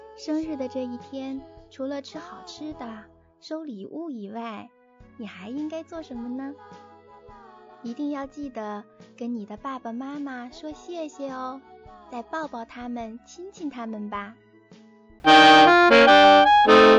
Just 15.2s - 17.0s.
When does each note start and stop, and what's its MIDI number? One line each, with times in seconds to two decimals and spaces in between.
15.27 15.65 51
15.27 15.65 62
15.27 15.65 79
15.66 15.90 65
15.90 16.03 58
15.90 16.03 61
16.07 16.40 62
16.07 16.40 79
16.45 16.64 80
16.67 16.95 57
16.67 16.95 60
16.67 16.95 63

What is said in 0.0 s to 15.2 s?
生日的这一天，除了吃好吃的、收礼物以外，你还应该做什么呢？一定要记得跟你的爸爸妈妈说谢谢哦，再抱抱他们，亲亲他们吧。